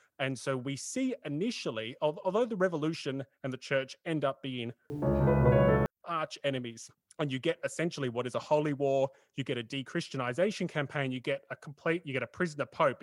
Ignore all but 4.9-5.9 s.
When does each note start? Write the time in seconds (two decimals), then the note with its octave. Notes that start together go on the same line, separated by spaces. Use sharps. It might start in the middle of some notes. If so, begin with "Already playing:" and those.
Already playing: D3
5.02 C#2 C#5
5.20 C#2
5.27 B4
5.39 B2
5.45 B4
5.52 C#5
5.58 F#3
5.68 A4